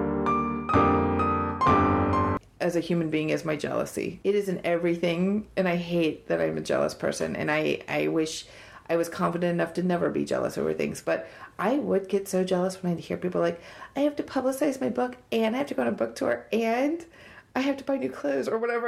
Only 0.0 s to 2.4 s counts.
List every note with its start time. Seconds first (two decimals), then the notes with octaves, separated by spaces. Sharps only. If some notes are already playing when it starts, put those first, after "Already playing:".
Already playing: D#2 D3 G3 A#3
0.26 D6
0.69 D#6
0.73 F2 D3 G3 A#3 D6
1.19 D#6
1.61 C6
1.66 G1 F2 D3 G3 D6
2.13 C6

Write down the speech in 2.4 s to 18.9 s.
as a human being is my jealousy. It is in everything, and I hate that I'm a jealous person. And I, I wish I was confident enough to never be jealous over things. But I would get so jealous when I'd hear people like, I have to publicize my book, and I have to go on a book tour, and I have to buy new clothes or whatever.